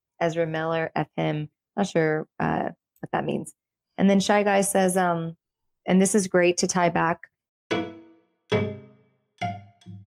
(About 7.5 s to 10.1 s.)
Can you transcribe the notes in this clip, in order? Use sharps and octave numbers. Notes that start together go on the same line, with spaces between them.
A#3 E4 B4
C3 G#3
F5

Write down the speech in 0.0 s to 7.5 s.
Ezra Miller, FM. Not sure uh, what that means. And then Shy Guy says, um, and this is great to tie back.